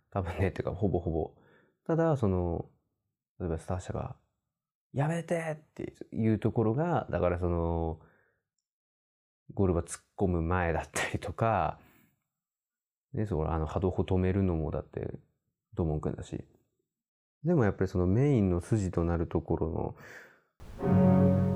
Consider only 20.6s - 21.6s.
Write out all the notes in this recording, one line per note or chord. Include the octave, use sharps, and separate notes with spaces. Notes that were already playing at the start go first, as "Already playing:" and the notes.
G#1 G2 C#3 F#3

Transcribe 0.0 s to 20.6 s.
多分ね、っていうか、ほぼほぼ。ただ、その、例えばスター社が、やめてっていうところが、だからその、ゴルバ突っ込む前だったりとか、ね、そこあの波動を止めるのもだって、ドモン君だし。でもやっぱりそのメインの筋となるところの、